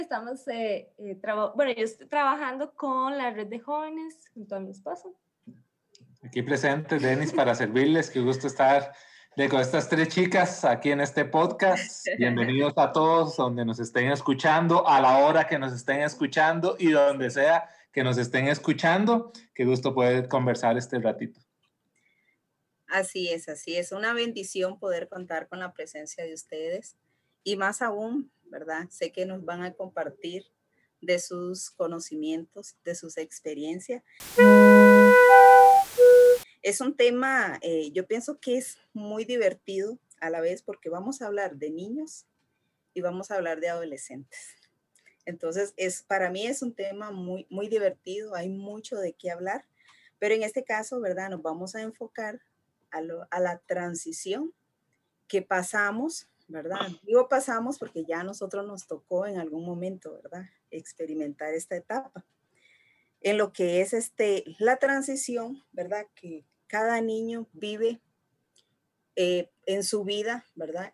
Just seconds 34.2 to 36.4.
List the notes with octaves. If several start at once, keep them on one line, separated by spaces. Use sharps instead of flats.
G#3 B4
G5
B4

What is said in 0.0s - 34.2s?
Estamos, eh, eh bueno, yo estoy trabajando con la red de jóvenes junto a mi esposo. Aquí presente, Denis, para servirles. Qué gusto estar con estas tres chicas aquí en este podcast. Bienvenidos a todos donde nos estén escuchando, a la hora que nos estén escuchando y donde sea que nos estén escuchando. Qué gusto poder conversar este ratito. Así es, así es. Una bendición poder contar con la presencia de ustedes y más aún, ¿verdad? Sé que nos van a compartir de sus conocimientos, de sus experiencias.